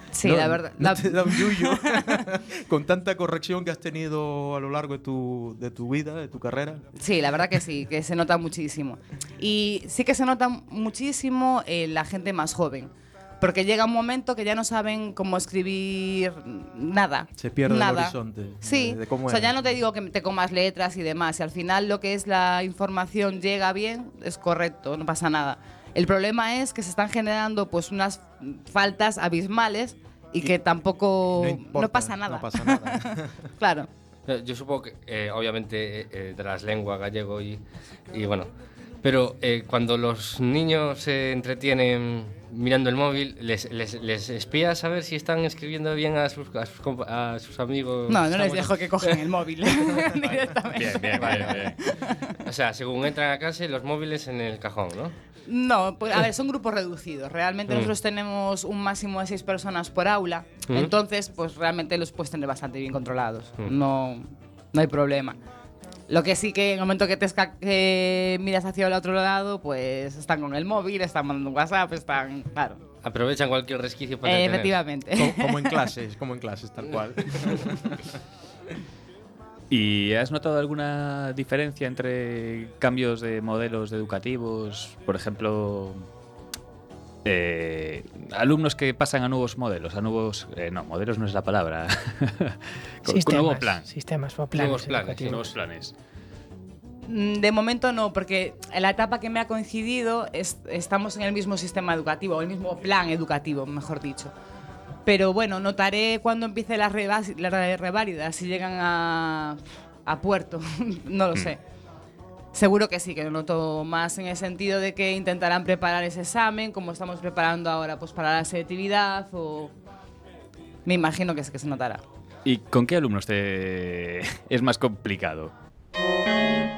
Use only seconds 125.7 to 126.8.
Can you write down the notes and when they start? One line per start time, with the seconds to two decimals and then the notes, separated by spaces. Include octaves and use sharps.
125.94 F3 F#3 C5 D#5
126.26 D#2 A3 G#4 C#5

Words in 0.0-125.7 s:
Sí, ¿No- la verdad- ¿No la- te da un yuyo con tanta corrección que has tenido a lo largo de tu, de tu vida, de tu carrera? Sí, la verdad que sí, que se nota muchísimo. Y sí que se nota muchísimo en la gente más joven. Porque llega un momento que ya no saben cómo escribir nada. Se pierde el nada. horizonte Sí, de- de cómo o sea, ya no te digo que te comas letras y demás. Si al final lo que es la información llega bien, es correcto, no pasa nada. El problema es que se están generando pues unas faltas abismales y, que tampoco no, importa, pasa nada. No pasa nada. claro. Eh, Yo supongo que, eh, obviamente, eh, eh, de las lenguas gallego y, y bueno. Pero eh, cuando los niños se entretienen mirando el móvil, ¿les, les, les espías a ver si están escribiendo bien a sus, a sus, a sus amigos? No, no les dejo que cogen el móvil directamente. Bien, bien, bien, bien. O sea, según entran a casa, los móviles en el cajón, ¿no? No, pues, a ver, son grupos reducidos. Realmente Mm. nosotros tenemos un máximo de seis personas por aula. Mm. Entonces, pues realmente los puedes tener bastante bien controlados. Mm. No, no hay problema. Lo que sí que en el momento que te esca- que miras hacia el otro lado, pues están con el móvil, están mandando un WhatsApp, están. Claro. Aprovechan cualquier resquicio para Eh, efectivamente. como, como en clases, como en clases, tal cual. ¿Y has notado alguna diferencia entre cambios de modelos educativos? Por ejemplo, eh, alumnos que pasan a nuevos modelos, a nuevos... eh, no, modelos no es la palabra. con, con nuevo plan. Sistemas o planes. Nuevos planes, educativos. Nuevos planes. Mm, De momento no, porque en la etapa que me ha coincidido es- estamos en el mismo sistema educativo, o el mismo plan educativo, mejor dicho. Pero bueno, notaré cuando empiece las, las reválidas, si llegan a, a puerto, no lo sé. Seguro que sí, que lo noto más en el sentido de que intentarán preparar ese examen, como estamos preparando ahora pues para la selectividad, o me imagino que sí que se notará. ¿Y con qué alumnos te es más complicado?